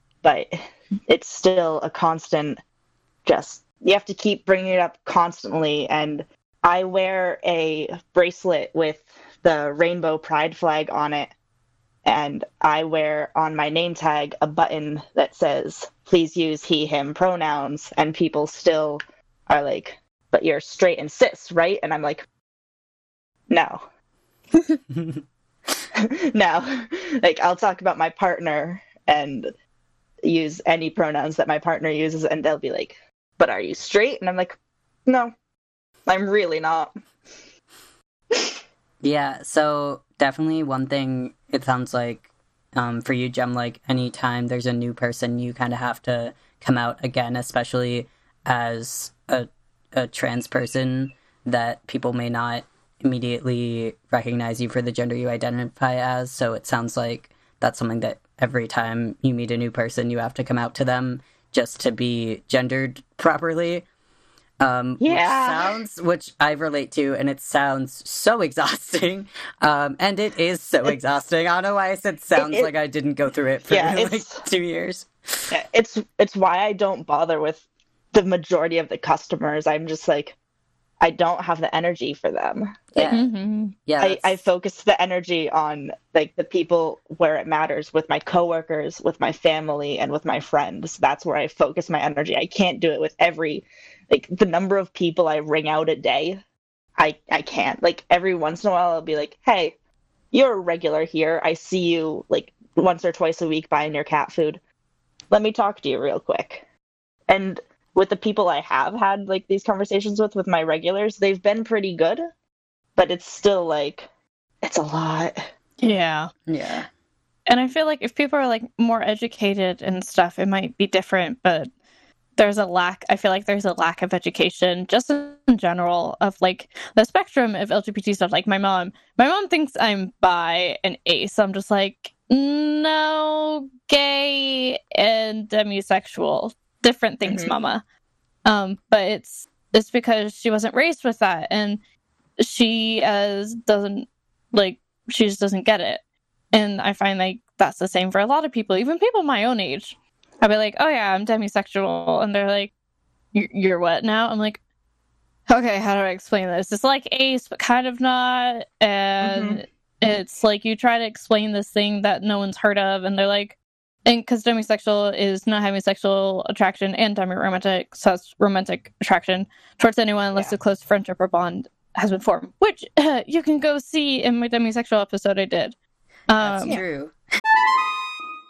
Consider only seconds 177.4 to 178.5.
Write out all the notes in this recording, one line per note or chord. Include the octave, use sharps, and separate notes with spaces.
A5
B5
C6
D#6